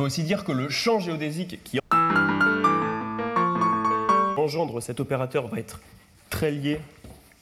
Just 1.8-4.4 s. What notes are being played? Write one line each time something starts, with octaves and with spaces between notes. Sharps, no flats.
E3 E6
G2
F6
G2
F6
A3
E3 D6
A2
A2
A#3
F3 C#6
A2
C#6
A2
C#6
A3
G3 C#6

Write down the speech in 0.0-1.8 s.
aussi dire que le champ géodésique qui